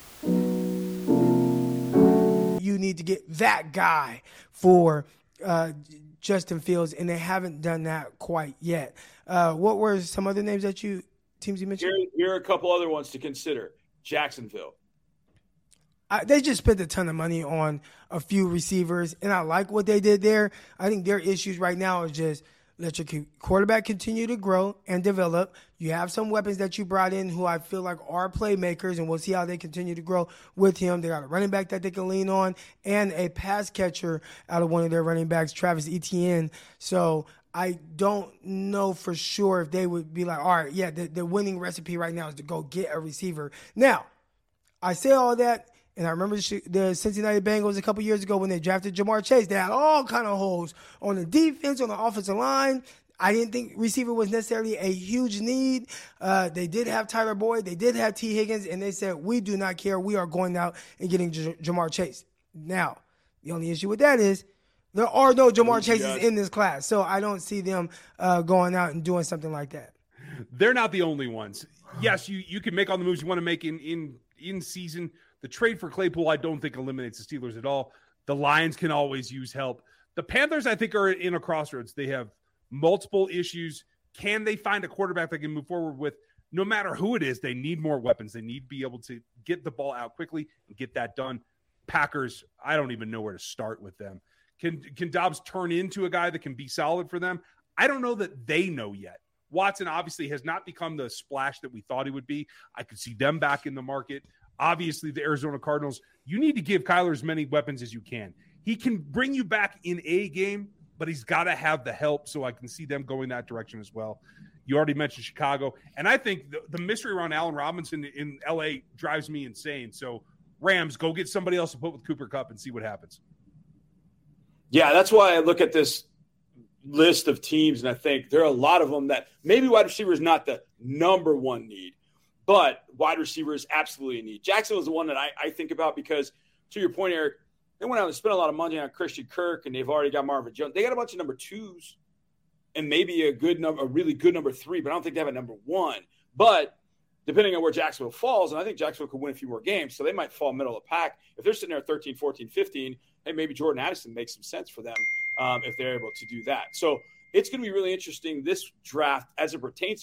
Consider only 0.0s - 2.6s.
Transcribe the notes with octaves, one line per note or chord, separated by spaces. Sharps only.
F#3 B3 D#4
C3 F3 A#3 D4
D3 F#3 A3 C#4 F#4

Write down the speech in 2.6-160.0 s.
you need to get that guy for uh, Justin Fields, and they haven't done that quite yet. Uh, what were some other names that you teams you mentioned? Here, here are a couple other ones to consider. Jacksonville. I, they just spent a ton of money on a few receivers, and I like what they did there. I think their issues right now is just let your quarterback continue to grow and develop. You have some weapons that you brought in who I feel like are playmakers, and we'll see how they continue to grow with him. They got a running back that they can lean on and a pass catcher out of one of their running backs, Travis Etienne. So I don't know for sure if they would be like, all right, yeah, the, the winning recipe right now is to go get a receiver. Now, I say all that and I remember the Cincinnati Bengals a couple years ago when they drafted Ja'Marr Chase. They had all kind of holes on the defense, on the offensive line. I didn't think receiver was necessarily a huge need. Uh, they did have Tyler Boyd. They did have Tee Higgins, and they said, we do not care. We are going out and getting J- Ja'Marr Chase. Now, the only issue with that is there are no Ja'Marr Chases in this class. So I don't see them uh, going out and doing something like that. They're not the only ones. Yes, you, you can make all the moves you want to make in, in, in season the trade for Claypool, I don't think eliminates the Steelers at all. The Lions can always use help. The Panthers, I think, are in a crossroads. They have multiple issues. Can they find a quarterback they can move forward with? No matter who it is, they need more weapons. They need to be able to get the ball out quickly and get that done. Packers, I don't even know where to start with them. Can can Doubs turn into a guy that can be solid for them? I don't know that they know yet. Watson obviously has not become the splash that we thought he would be. I could see them back in the market obviously the Arizona Cardinals, you need to give Kyler as many weapons as you can. He can bring you back in a game, but he's got to have the help. So I can see them going that direction as well. You already mentioned Chicago. And I think the, the mystery around Allen Robinson in LA drives me insane. So Rams, go get somebody else to put with Cooper Kupp and see what happens. Yeah, that's why I look at this list of teams and I think there are a lot of them that maybe wide receiver is not the number one need, but wide receiver is absolutely need. Jackson was the one that I, I think about because, to your point, Eric, they went out and spent a lot of money on Christian Kirk, and they've already got Marvin Jones. They got a bunch of number twos and maybe a good number, a really good number three, but I don't think they have a number one. But depending on where Jacksonville falls, and I think Jacksonville could win a few more games, so they might fall middle of the pack. If they're sitting there 13, 14, 15, hey, maybe Jordan Addison makes some sense for them um, if they're able to do that. So it's going to be really interesting this draft as it pertains